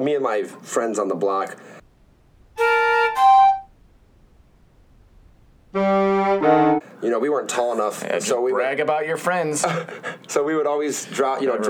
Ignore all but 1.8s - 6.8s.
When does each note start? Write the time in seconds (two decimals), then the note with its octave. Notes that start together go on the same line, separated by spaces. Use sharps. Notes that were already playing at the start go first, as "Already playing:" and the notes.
2.58 A#4 A5
3.16 G5 C6
5.75 G3
6.41 D3 D#3 D#4 A4 F#5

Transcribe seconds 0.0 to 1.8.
Me and my friends on the block.